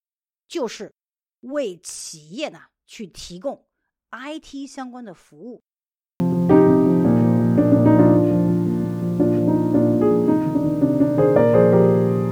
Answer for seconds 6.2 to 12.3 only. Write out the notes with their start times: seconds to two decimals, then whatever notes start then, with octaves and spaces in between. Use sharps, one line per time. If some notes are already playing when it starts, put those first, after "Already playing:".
Already playing: C3 F3
6.32 F3
6.49 C3 D#4 G4
6.67 C3
6.86 F3
7.04 A#2
7.22 F3
7.39 F3
7.57 A#2 D4
7.72 A#2 D4
7.85 D#4
7.94 F3 D4 F4
8.12 A#2
8.30 F3
8.48 F3
8.65 A#2
8.83 A#2
9.01 F3
9.19 A#2 D4 F4
9.37 F3
9.47 D#4
9.56 F3
9.73 A#2 D4 F4
9.92 A#2
10.00 F4 G#4
10.10 F3
10.27 C3 D#4
10.45 D#3
10.55 D4
10.64 D#3
10.81 C3 D4
10.99 C3 D4
11.17 D#3 G#4 C5
11.35 A#2 A#4 D5
11.54 F3 G#4 C5
11.72 F3 G4 A#4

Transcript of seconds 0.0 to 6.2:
就是为企业呢去提供 IT 相关的服务，